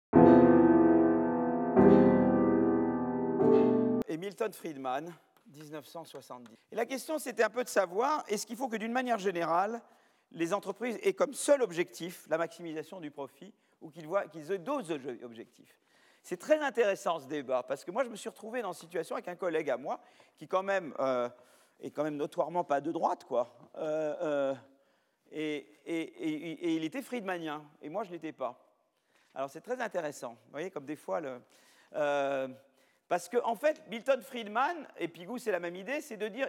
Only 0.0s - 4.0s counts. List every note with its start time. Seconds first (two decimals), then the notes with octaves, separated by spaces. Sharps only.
0.13 E2 C3 F3 B3 E4
1.76 E2 B2 G3 C4 G4
3.40 B2 A3 D4 G4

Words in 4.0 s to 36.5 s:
et Milton Friedman, 1970. Et la question, c'était un peu de savoir, est-ce qu'il faut que d'une manière générale, les entreprises aient comme seul objectif la maximisation du profit ou qu'ils qu'ils aient d'autres objectifs? C'est très intéressant ce débat, parce que moi, je me suis retrouvé dans une situation avec un collègue à moi qui, quand même, euh, est quand même notoirement pas de droite, quoi. Euh, euh, et, et, il était friedmanien, et moi, je ne l'étais pas. Alors, c'est très intéressant. Vous voyez, comme des fois, le, parce qu'en en fait, Milton Friedman, et Pigou, c'est la même idée, c'est de dire,